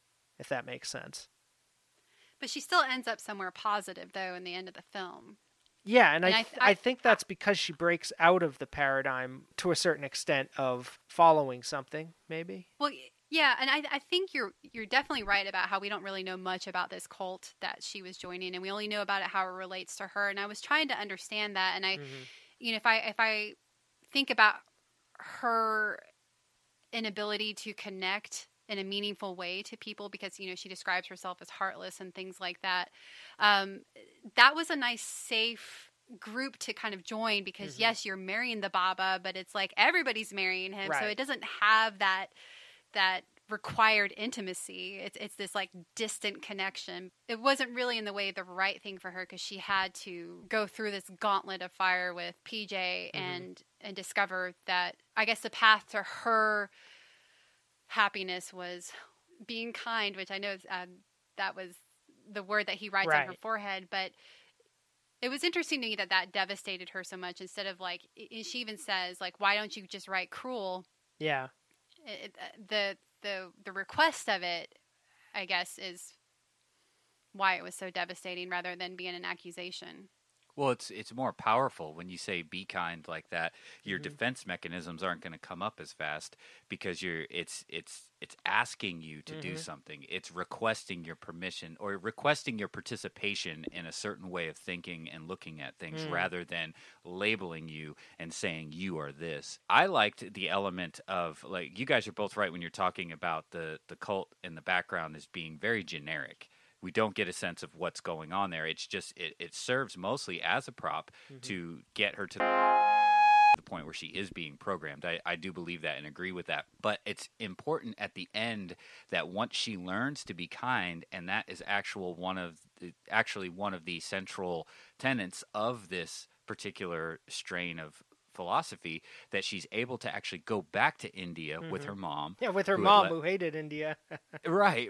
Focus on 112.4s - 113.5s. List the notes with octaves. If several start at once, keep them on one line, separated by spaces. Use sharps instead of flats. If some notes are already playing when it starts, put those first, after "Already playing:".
Already playing: G#3 C4 F4
G#5